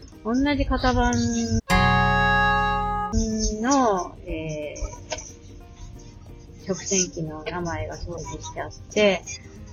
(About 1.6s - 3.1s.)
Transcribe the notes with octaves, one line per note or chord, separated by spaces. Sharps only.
F1 B2 F#3 G#4 C#5 C6